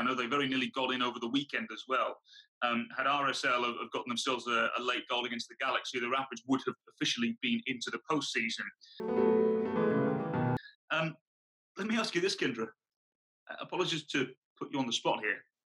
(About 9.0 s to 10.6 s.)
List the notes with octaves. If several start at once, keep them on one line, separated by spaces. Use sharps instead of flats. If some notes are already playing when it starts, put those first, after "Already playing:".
Already playing: F#3 A3
B3
F#3 A3
B3
A3
E3 G#3
C#3 E3
D#3
E3
B2 D#3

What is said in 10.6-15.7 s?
Um, let me ask you this, Kyndra. Uh, apologies to put you on the spot here.